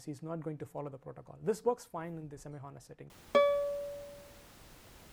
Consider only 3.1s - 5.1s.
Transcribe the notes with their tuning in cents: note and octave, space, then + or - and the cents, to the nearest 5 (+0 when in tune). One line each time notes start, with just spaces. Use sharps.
D5 -45